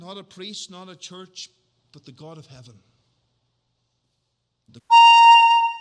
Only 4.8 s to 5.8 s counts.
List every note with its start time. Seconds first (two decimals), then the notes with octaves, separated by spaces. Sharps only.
4.91 A#5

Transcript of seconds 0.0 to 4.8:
not a priest, not a church, but the God of heaven. The